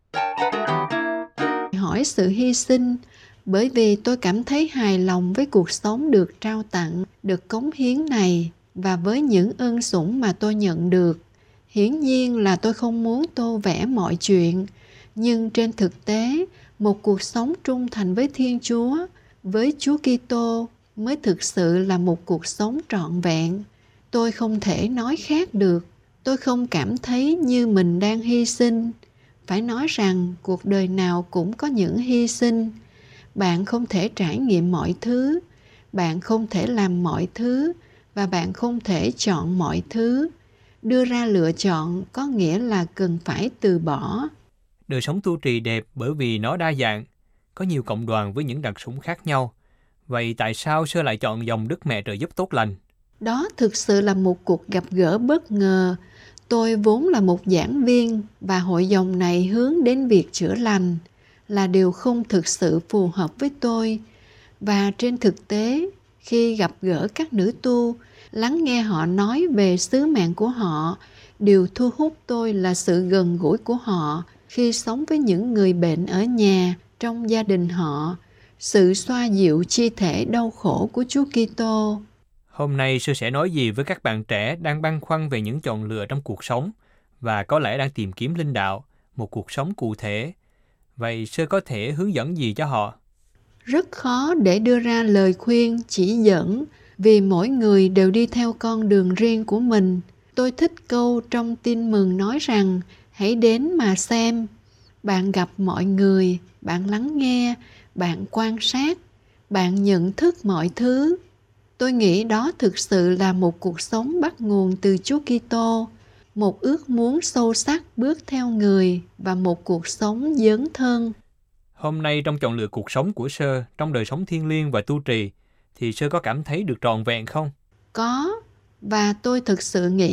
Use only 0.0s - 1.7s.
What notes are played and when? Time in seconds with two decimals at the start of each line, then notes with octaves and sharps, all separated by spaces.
0.14 A#4 C#5 G5 A5
0.37 B4 F#5 G5 A5 A#5
0.52 G#3 A3 F#4 A#4
0.67 D#3 E3 F#3 B3 G4
0.90 A#3 E4
1.38 A#3 D#4 F#4 A#4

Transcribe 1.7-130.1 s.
hỏi sự hy sinh bởi vì tôi cảm thấy hài lòng với cuộc sống được trao tặng, được cống hiến này và với những ơn sủng mà tôi nhận được. Hiển nhiên là tôi không muốn tô vẽ mọi chuyện, nhưng trên thực tế, một cuộc sống trung thành với Thiên Chúa, với Chúa Kitô mới thực sự là một cuộc sống trọn vẹn. Tôi không thể nói khác được. Tôi không cảm thấy như mình đang hy sinh. Phải nói rằng cuộc đời nào cũng có những hy sinh. Bạn không thể trải nghiệm mọi thứ, bạn không thể làm mọi thứ và bạn không thể chọn mọi thứ. Đưa ra lựa chọn có nghĩa là cần phải từ bỏ Đời sống tu trì đẹp bởi vì nó đa dạng, có nhiều cộng đoàn với những đặc sủng khác nhau. Vậy tại sao Sơ lại chọn dòng Đức Mẹ trợ giúp tốt lành? Đó thực sự là một cuộc gặp gỡ bất ngờ. Tôi vốn là một giảng viên và hội dòng này hướng đến việc chữa lành là điều không thực sự phù hợp với tôi. Và trên thực tế, khi gặp gỡ các nữ tu, lắng nghe họ nói về sứ mạng của họ, điều thu hút tôi là sự gần gũi của họ khi sống với những người bệnh ở nhà trong gia đình họ sự xoa dịu chi thể đau khổ của Chúa Kitô. Hôm nay sư sẽ nói gì với các bạn trẻ đang băn khoăn về những chọn lựa trong cuộc sống và có lẽ đang tìm kiếm linh đạo, một cuộc sống cụ thể. Vậy sư có thể hướng dẫn gì cho họ? Rất khó để đưa ra lời khuyên chỉ dẫn vì mỗi người đều đi theo con đường riêng của mình. Tôi thích câu trong tin mừng nói rằng hãy đến mà xem bạn gặp mọi người bạn lắng nghe bạn quan sát bạn nhận thức mọi thứ tôi nghĩ đó thực sự là một cuộc sống bắt nguồn từ chúa kitô một ước muốn sâu sắc bước theo người và một cuộc sống dấn thân. Hôm nay trong chọn lựa cuộc sống của sơ trong đời sống thiêng liêng và tu trì thì sơ có cảm thấy được trọn vẹn không? Có và tôi thực sự nghĩ